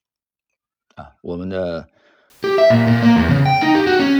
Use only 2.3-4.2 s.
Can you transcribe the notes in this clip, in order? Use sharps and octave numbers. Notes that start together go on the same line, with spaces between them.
G4
E5
A#2
A#2
A#3
E2
C#3
G5
D#4
G4
F#4
C#4